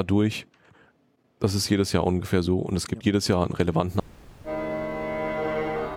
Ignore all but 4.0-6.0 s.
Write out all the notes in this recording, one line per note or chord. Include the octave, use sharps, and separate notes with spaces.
A2 C3 D#3
B3 D4 F4 G4 G#4